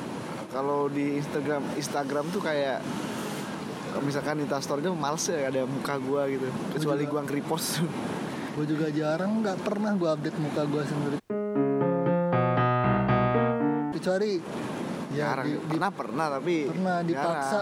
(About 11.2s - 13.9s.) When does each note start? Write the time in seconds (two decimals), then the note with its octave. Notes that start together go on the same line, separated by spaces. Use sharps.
11.30 G#3
11.55 C#3
11.81 F3
12.06 F3
12.33 B2
12.57 B2
12.84 C2
13.08 B2
13.34 A#3
13.60 D3